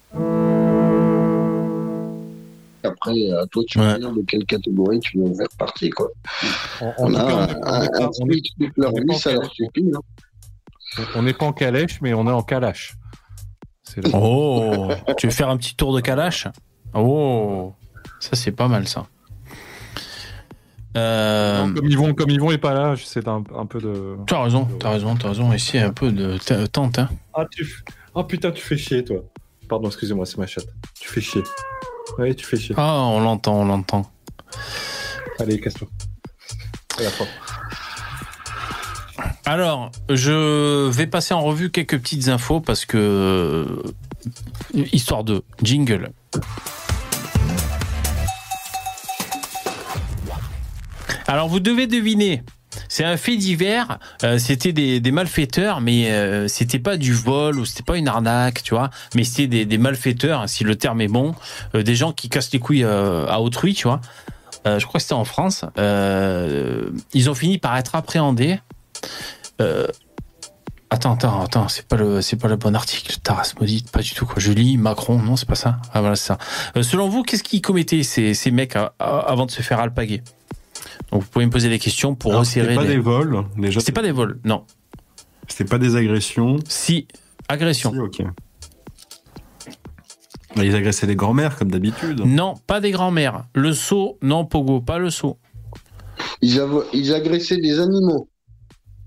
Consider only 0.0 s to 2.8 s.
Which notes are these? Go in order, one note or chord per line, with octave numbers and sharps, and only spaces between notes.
E3 A3